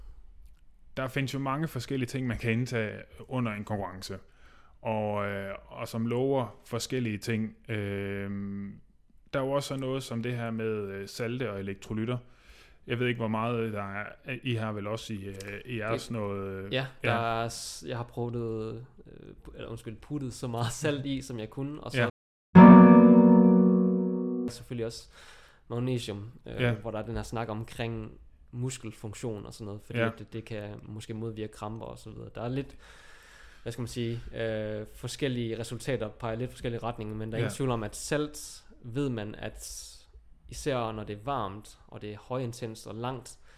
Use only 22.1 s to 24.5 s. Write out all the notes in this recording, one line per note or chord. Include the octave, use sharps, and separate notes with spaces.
F#3 A#3 B3 D5